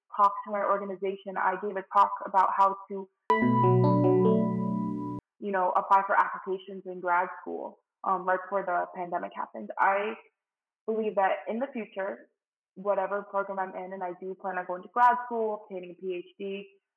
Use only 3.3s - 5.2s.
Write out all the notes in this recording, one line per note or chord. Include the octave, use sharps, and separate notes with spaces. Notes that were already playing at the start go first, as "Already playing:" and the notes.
Already playing: A3 B5
B2
F#3
D4
F#3
A3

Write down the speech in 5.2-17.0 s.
you know, apply for applications in grad school um, right before the pandemic happened. I believe that in the future, whatever program I'm in, and I do plan on going to grad school, obtaining a PhD,